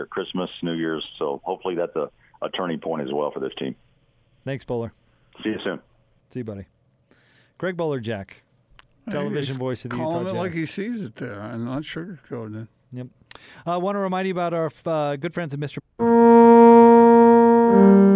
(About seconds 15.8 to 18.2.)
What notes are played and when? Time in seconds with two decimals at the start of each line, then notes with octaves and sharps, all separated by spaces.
16.03 A#3
17.70 G3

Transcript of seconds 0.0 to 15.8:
Christmas, New Year's. So hopefully that's a, a turning point as well for this team. Thanks, Bowler. See you soon. See you, buddy. Craig Bolerjack, television He's voice of the calling Utah it Jazz. like he sees it there. I'm not sugarcoating it. Yep. I want to remind you about our uh, good friends at Mr.